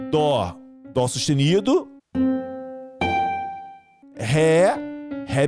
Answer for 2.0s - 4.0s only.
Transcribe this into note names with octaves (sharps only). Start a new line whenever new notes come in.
C4
G5